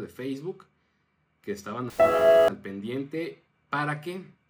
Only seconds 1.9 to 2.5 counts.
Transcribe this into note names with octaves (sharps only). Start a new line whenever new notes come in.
E3 C#4 G#4 E5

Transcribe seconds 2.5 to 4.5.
al pendiente. ¿Para qué?